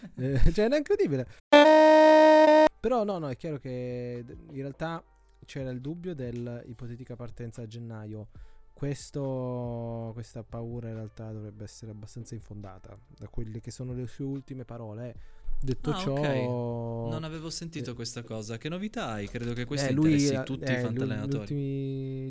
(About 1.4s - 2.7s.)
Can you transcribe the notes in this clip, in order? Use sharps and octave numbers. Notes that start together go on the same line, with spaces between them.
D4
D#4
D#4